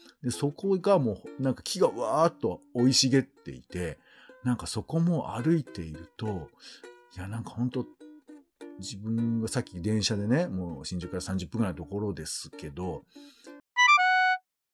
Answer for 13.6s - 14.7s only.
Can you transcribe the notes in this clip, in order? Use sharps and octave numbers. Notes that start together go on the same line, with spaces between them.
B5
D6
F#5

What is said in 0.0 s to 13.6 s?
う。で、そこがもう、なんか木がわーっと生い茂っていて、なんかそこも歩いていると、いや、なんか本当 自分がさっき電車でね、もう新宿から30分ぐらいのところですけど、